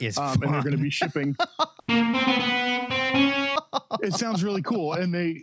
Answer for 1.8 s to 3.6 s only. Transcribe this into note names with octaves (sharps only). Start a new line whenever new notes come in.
A#3
C4
B3
B3
C4
C#4